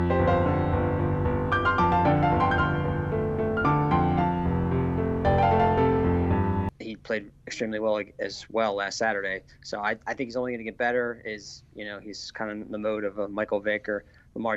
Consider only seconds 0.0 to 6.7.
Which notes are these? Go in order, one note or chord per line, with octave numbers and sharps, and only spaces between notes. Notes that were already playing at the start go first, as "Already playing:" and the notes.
Already playing: F2
G4 C5
G1
C5 F5
D3
G1
G1
G1
G1 D6 G6
C6 F6
F2 A5 D6
F5 A5
D3 D5 G5
F5 A5
G1
G5 C6
G6
G1 C6 F6
G1
A3
A3
F6
D3 A5 D6
F2 G5 C6
F2 F5 A5
F1
C3
A3
F1 D5 G5
G5
F5 A5
A3
F5 A5
C3 A4
F2
G2